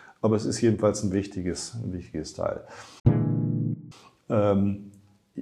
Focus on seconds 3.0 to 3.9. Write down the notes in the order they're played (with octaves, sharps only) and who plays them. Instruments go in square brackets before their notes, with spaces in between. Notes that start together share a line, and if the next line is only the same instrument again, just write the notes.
[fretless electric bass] A#2 D3 E3 G#3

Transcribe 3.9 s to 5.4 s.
Ähm,